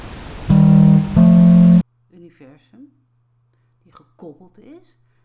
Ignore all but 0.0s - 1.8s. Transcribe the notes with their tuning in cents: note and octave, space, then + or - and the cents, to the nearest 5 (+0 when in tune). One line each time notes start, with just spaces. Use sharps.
D#3 +5 G3 +0
F3 +5 A3 +0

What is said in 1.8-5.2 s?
universum, die gekoppeld is